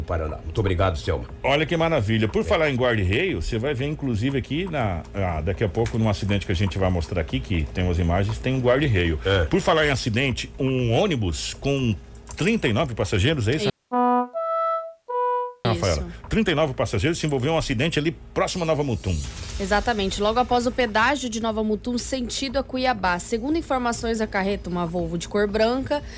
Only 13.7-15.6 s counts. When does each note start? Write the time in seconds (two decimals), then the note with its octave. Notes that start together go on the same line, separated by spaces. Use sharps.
13.93 B3
14.36 E5
15.10 B4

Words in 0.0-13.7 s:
do Paraná. Muito obrigado, Selma. Olha que maravilha. Por é. falar em guarda-reio, você vai ver, inclusive, aqui na, ah, daqui a pouco, num acidente que a gente vai mostrar aqui, que tem umas imagens, tem um guarda-reio. É. Por falar em acidente, um ônibus com 39 passageiros, é isso, isso.